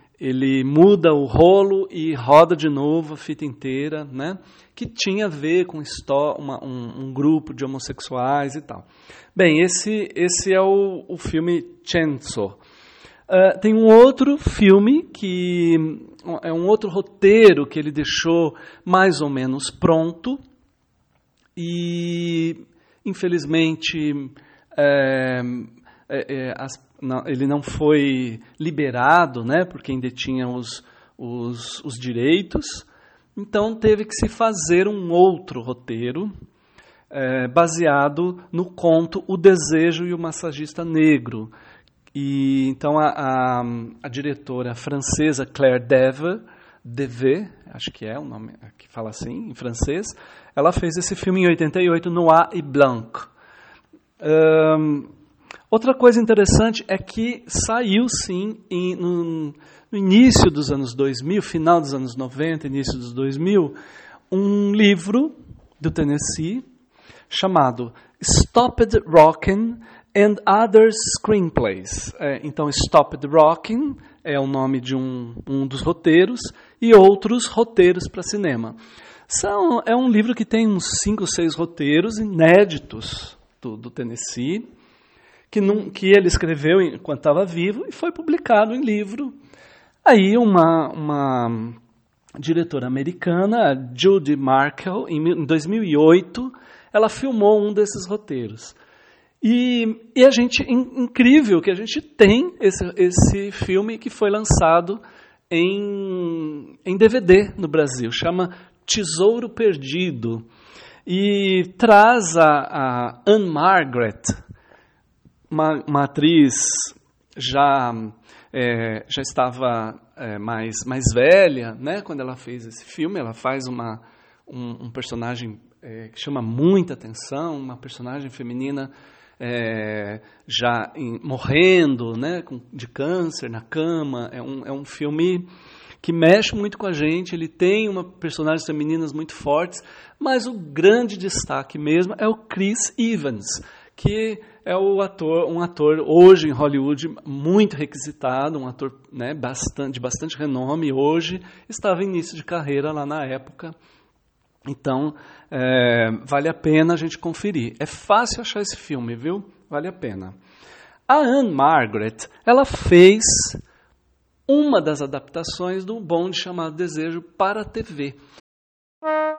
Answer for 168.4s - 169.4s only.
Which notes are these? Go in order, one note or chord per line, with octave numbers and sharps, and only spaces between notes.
D#4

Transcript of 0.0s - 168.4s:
ele muda o rolo e roda de novo a fita inteira, né? Que tinha a ver com uma, um, um, grupo de homossexuais e tal. Bem, esse, esse é o, o filme Censo. Uh, tem um outro filme que é um outro roteiro que ele deixou mais ou menos pronto e infelizmente é, é, as ele não foi liberado, né, porque ainda tinha os, os, os direitos, então teve que se fazer um outro roteiro é, baseado no conto O Desejo e o Massagista Negro. E então a, a, a diretora francesa Claire Dever, Dever, acho que é o nome que fala assim em francês, ela fez esse filme em 88, Noir et Blanc. Um, Outra coisa interessante é que saiu sim em, no, no, início dos anos 2000, final dos anos 90, início dos 2000, um livro do Tennessee chamado Stopped Rockin' and Other Screenplays. É, então, Stopped Rockin' é o nome de um, um dos roteiros e outros roteiros para cinema. São, é um livro que tem uns cinco, seis roteiros inéditos do, do Tennessee que, não, que ele escreveu enquanto estava vivo e foi publicado em livro. Aí uma, uma diretora americana, Judy Markel, em 2008, ela filmou um desses roteiros. E, e a gente, incrível que a gente tem esse, esse filme que foi lançado em, em DVD no Brasil, chama Tesouro Perdido. E traz a, a Anne Margaret, uma, uma atriz já é, já estava é, mais mais velha, né? Quando ela fez esse filme, ela faz uma um, um personagem é, que chama muita atenção, uma personagem feminina é, já em, morrendo, né? Com, de câncer na cama. É um é um filme que mexe muito com a gente. Ele tem uma personagens femininas muito fortes, mas o grande destaque mesmo é o Chris Evans, que é o ator, um ator hoje em Hollywood muito requisitado, um ator né, bastante, de bastante renome hoje, estava em início de carreira lá na época. Então, é, vale a pena a gente conferir. É fácil achar esse filme, viu? Vale a pena. A Anne Margaret, ela fez uma das adaptações do Bonde chamado Desejo para a TV.